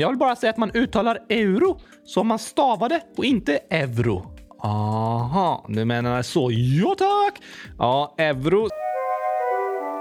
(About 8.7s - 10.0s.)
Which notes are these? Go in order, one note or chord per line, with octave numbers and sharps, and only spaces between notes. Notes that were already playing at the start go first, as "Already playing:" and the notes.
Already playing: D#5
F#5
C5
D#5
F#5
B4
G4
E5
D4